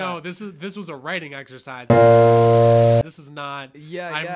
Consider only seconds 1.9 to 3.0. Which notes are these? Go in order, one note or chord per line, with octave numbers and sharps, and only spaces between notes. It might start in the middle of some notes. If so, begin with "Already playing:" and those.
Already playing: A#2